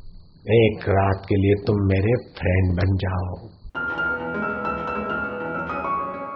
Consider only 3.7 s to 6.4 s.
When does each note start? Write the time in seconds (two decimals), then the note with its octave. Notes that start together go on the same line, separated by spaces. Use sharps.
3.75 B2 F6
3.90 E2
3.98 F6
4.04 B3
4.20 E2
4.34 G#3
4.42 E6
4.49 B3
4.64 E2 E6
4.79 B3
4.87 E6
4.95 G#3
5.10 B2 F6
5.24 B3
5.40 E2
5.54 F#3 E6
5.69 C#4 D#6
5.84 F#3 C#6
6.00 C#4
6.14 C#4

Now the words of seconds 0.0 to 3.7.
एक रात के लिए तुम मेरे फ्रेंड बन जाओ